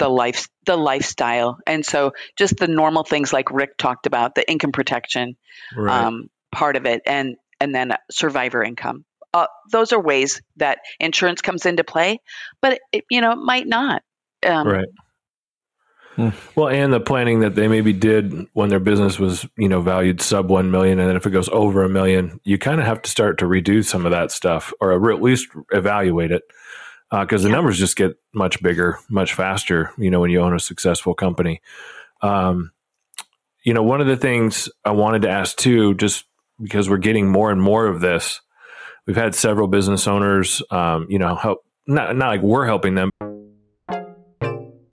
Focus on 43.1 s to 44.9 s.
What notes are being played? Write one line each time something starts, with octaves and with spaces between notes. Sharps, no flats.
G#2
F3 F#3 G#4 F5
A#2 C#3 C4 D5 D7 E7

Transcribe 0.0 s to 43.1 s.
the life the lifestyle and so just the normal things like rick talked about the income protection Right. um, part of it and and then survivor income uh, those are ways that insurance comes into play but it, you know it might not um, right. Well, and the planning that they maybe did when their business was, you know, valued sub one million, and then if it goes over a million, you kind of have to start to redo some of that stuff, or at least evaluate it, because the Yeah. numbers just get much bigger, much faster. You know, when you own a successful company. Um, you know, one of the things I wanted to ask too, just because we're getting more and more of this, we've had several business owners, um, you know, help not not like we're helping them,